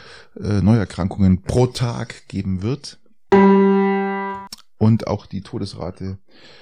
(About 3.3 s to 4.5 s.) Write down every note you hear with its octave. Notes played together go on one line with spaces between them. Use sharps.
G3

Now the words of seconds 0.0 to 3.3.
äh, Neuerkrankungen pro Tag geben wird